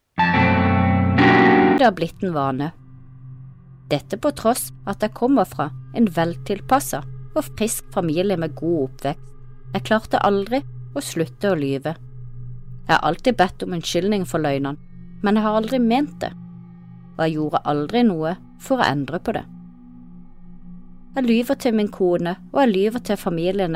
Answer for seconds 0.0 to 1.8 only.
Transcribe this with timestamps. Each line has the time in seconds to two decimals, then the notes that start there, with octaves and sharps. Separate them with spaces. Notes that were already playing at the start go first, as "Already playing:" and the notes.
0.18 F2 A5
0.34 F#2 B2 A3 C4
1.18 F#3 A#3 C#4 D4 F#4 G4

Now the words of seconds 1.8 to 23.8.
det har blitt en vane. Dette på tross at jeg kommer fra en veltilpassa og frisk familie med god oppvekst. Jeg klarte aldri å slutte å lyve. Jeg har alltid bedt om unnskyldning for løgnene, men jeg har aldri ment det, og jeg gjorde aldri noe for å endre på det. Jeg lyver til min kone, og jeg lyver til familien